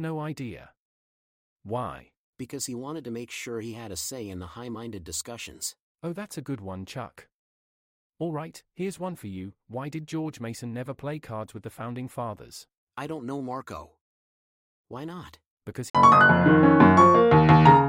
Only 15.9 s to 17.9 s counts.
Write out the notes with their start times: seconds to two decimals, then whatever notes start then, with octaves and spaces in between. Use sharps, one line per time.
15.95 F#1 B5
16.03 C#6
16.12 F#1 D#6
16.21 F#6
16.29 F2
16.46 D#3
16.63 C#4
16.80 F#2
16.97 F3 C#6
17.14 A#3
17.31 D#2
17.49 D#2
17.65 C#3 A#5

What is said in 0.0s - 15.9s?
no idea. Why? Because he wanted to make sure he had a say in the high minded discussions. Oh, that's a good one, Chuck. All right, here's one for you. Why did George Mason never play cards with the founding fathers? I don't know, Marco. Why not? Because